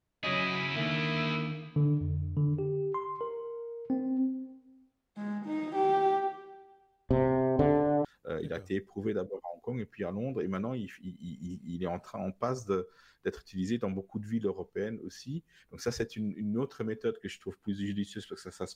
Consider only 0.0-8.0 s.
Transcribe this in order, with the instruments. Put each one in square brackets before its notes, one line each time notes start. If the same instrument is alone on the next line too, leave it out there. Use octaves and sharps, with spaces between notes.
[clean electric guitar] C#3 C#4 F#4 [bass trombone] F#3 [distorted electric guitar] E4 G#4 [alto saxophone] D#5
[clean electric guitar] D#2 D3 D#3 [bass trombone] A#3 [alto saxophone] E5
[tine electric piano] D3
F2
D3
G4
C6
A#4
C4
[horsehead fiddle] G#3
D#4
G4
[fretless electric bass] C3
D3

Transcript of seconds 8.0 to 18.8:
Euh, il a été éprouvé d'abord à Hong Kong et puis à Londres, et maintenant il, il, est en train, en passe d'être utilisé dans beaucoup de villes européennes aussi. Donc ça, c'est une, autre méthode que je trouve plus judicieuse parce que ça, se